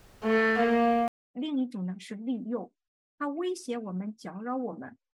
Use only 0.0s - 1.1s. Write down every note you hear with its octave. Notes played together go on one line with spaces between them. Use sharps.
A3
A#3